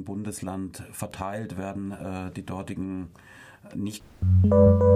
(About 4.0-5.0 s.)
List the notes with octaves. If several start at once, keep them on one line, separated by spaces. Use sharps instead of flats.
F#2
G#3
B4 D5
F#2
B4